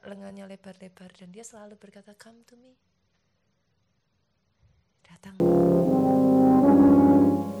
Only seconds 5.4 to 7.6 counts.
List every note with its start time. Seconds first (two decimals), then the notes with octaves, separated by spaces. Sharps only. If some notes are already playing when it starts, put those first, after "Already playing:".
Already playing: C#2 C3 F3
5.83 G#1 G#2 G3 C4
6.61 G2 F3 G#3 C#4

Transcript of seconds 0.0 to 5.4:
lengannya lebar-lebar dan dia selalu berkata, come to me. Datang